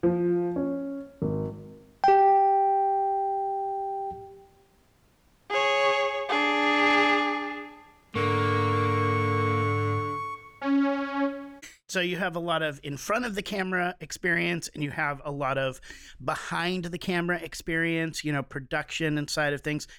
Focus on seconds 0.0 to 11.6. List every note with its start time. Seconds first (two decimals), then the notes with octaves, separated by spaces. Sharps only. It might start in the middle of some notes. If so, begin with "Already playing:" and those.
0.03 F3
0.56 C#4
1.22 G#1
2.04 G4 G5
5.50 G#4 C#5
6.29 D4 G#4
8.15 G#2 D3 A#3 C#6
10.61 C#4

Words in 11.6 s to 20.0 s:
So you have a lot of in front of the camera experience and you have a lot of behind the camera experience, you know, production and side of things.